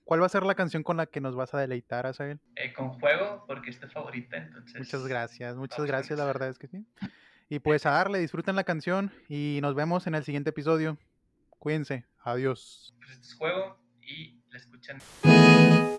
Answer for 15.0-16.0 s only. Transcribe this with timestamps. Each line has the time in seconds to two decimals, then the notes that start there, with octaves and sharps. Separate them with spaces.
15.25 D#3 E3 A3 B3 G#4 D#5